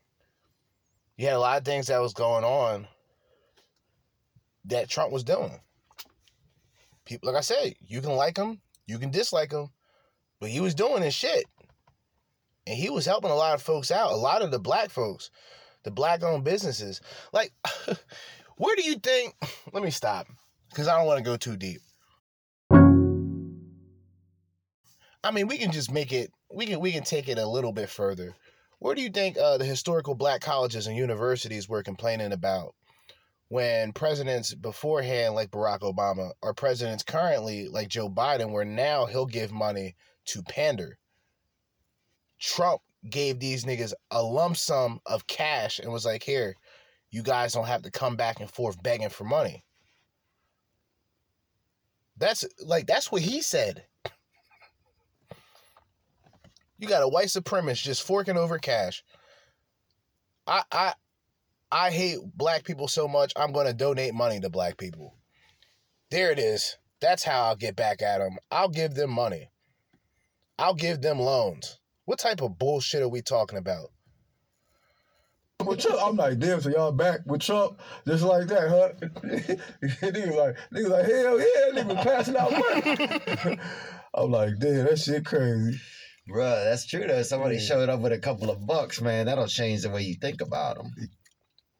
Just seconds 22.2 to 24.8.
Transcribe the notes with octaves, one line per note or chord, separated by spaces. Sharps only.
F#2 C3 E3 A#3 C#4 F#4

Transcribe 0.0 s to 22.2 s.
you had a lot of things that was going on that Trump was doing. People, like I said, you can like him, you can dislike him, but he was doing his shit. And he was helping a lot of folks out, a lot of the black folks, the black owned businesses. Like, where do you think? Let me stop because I don't want to go too deep.